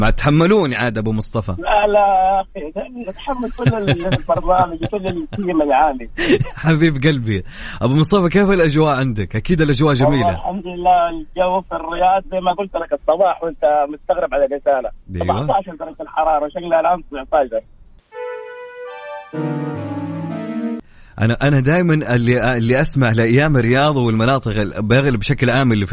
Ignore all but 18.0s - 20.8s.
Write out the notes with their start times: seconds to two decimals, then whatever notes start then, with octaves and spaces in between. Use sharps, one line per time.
18.11 A4 B4
18.45 B4
18.85 D5 G5 A5
19.32 D3 E3 B3 D4 D#4 A#4
19.74 G#2 E3 C#4 D4
20.29 A3 A#3 D#4 E5